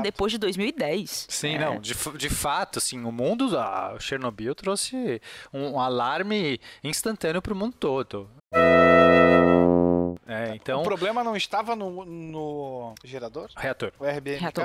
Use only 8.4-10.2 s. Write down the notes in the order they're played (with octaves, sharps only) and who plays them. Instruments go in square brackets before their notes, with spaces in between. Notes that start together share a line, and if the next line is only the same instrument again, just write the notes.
[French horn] F2 [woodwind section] B4 D#5 E5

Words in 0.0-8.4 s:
depois de 2010. Sim, É. não, de, de fato, assim, o mundo, a Chernobyl trouxe um, um alarme instantâneo para o mundo todo.